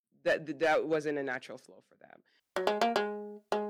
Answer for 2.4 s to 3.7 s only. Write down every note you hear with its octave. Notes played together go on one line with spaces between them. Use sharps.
F#3
G#3
A#3
G#3
G#3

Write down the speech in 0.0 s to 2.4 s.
That that wasn't a natural flow for them.